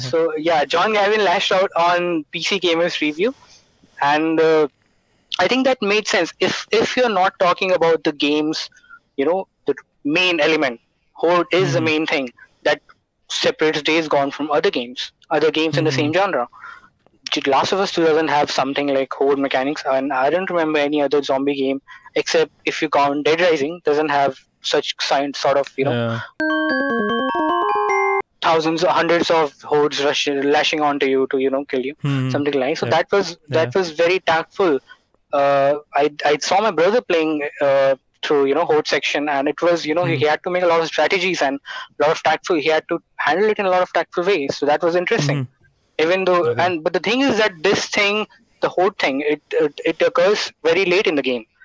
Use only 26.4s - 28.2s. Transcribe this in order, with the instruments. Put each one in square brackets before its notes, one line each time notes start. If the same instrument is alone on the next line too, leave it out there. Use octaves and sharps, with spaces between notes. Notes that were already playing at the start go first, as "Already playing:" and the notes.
Already playing: [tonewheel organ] D#4 [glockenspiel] G6
[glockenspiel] C#6
[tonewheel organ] C4 [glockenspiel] G#6
[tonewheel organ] C#4
[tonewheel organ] A#3 [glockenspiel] C#6
[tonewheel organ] G#3
[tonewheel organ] A#3 [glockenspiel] C#6
[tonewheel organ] C4
[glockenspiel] A#5
[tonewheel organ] F4
D#4
[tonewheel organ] F4 [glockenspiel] C6
[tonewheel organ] G#4
[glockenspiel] G#5
[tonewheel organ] G#4
[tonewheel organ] G4 [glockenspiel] C7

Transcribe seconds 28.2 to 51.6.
thousands or hundreds of hordes rushing, lashing onto you to you know kill you Hmm. something like so Yeah. that was that was very tactful uh, I, I saw my brother playing uh, through you know horde section and it was you know he had to make a lot of strategies and a lot of tactful he had to handle it in a lot of tactful ways so that was interesting even though Okay. and but the thing is that this thing the horde thing it it, it occurs very late in the game